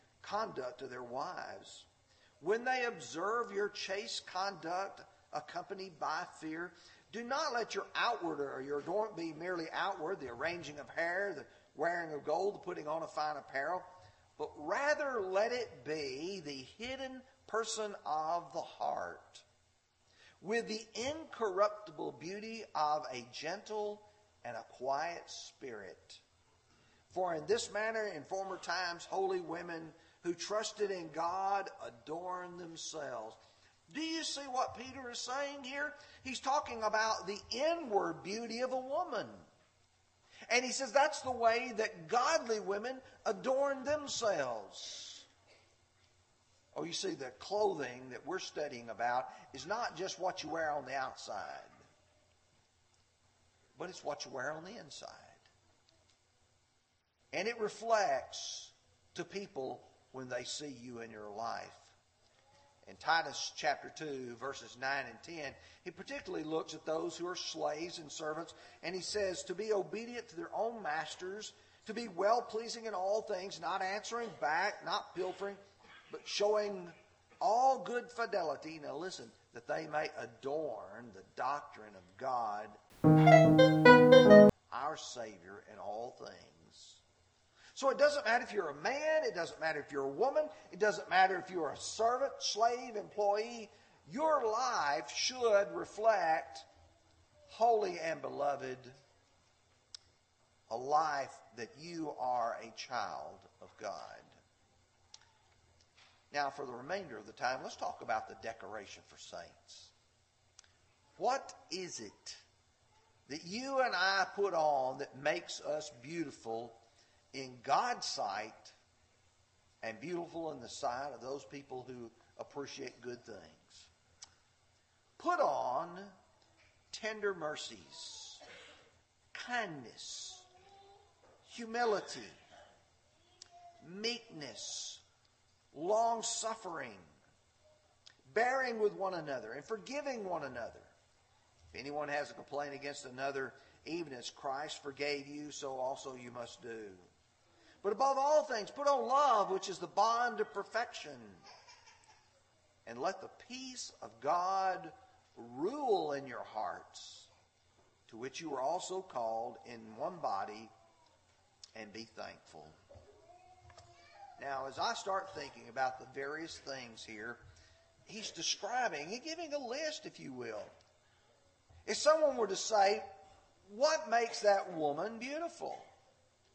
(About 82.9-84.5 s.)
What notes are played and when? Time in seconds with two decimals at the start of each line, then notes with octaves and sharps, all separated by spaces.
83.04 D#3
83.26 F5
83.31 E5
83.45 D#3
83.58 C5
83.85 B3 B4
84.12 C5
84.25 G#3 D#5